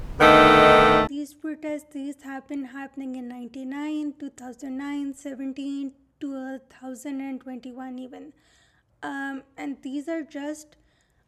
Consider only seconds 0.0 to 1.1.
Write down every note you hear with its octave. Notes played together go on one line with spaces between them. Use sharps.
D3 D#3 A3 B3 D#4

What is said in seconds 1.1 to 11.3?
These protests have been happening in 1999, 2009, 17, 2021 even. Um, and these are just